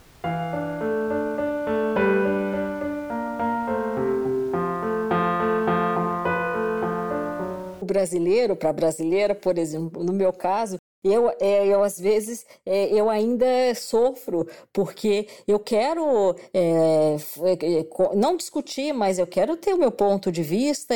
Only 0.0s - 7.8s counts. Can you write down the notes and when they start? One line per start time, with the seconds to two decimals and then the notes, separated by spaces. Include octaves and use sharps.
0.24 E3 F5
0.53 D4
0.81 A3
1.10 D4
1.38 D4
1.67 A3
1.96 G3 B4
2.25 D4
2.53 D4
2.81 D4
3.10 A#3
3.39 A#3
3.67 A3 C5
3.97 C3
4.25 C3
4.53 F3
4.82 A3
5.11 F3
5.40 A3
5.67 F3
5.96 F3
6.25 F3 B4
6.54 A3
6.82 F3
7.11 D4
7.39 F#3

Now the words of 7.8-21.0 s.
o brasileiro, para a brasileira, por exemplo, no meu caso, eu, é, eu às vezes, é, eu ainda sofro, porque eu quero é, é não discutir, mas eu quero ter o meu ponto de vista